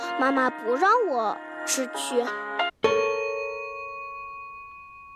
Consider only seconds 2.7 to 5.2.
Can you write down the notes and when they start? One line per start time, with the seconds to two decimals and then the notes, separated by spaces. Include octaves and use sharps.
2.84 A4 A#4 C#5 C#6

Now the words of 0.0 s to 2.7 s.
妈妈不让我吃去，